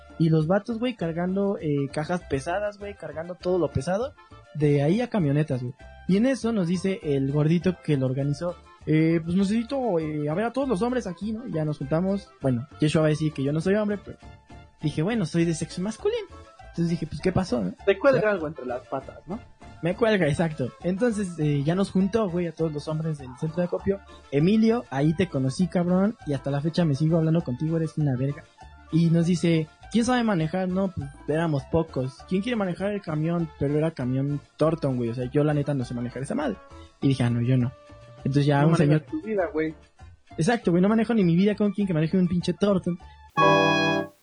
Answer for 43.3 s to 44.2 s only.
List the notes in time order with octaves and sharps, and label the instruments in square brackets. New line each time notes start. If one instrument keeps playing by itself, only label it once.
[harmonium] G2 E3 G3 [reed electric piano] D#3 B5 [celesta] D5 C#6 [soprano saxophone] G#5